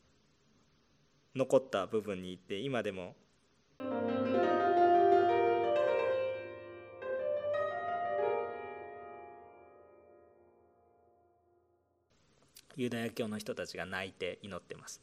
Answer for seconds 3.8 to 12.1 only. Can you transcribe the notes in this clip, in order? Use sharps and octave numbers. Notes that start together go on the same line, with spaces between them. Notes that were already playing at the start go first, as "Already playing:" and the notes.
Already playing: C4 D4
A#3
C4
C4
F4
D#4
F4
F4
G4
F4
A#4
A#4
D5
C5
A#4
C5
C5
D5
D5
D#5
F5
F5
D5
G#4
A#4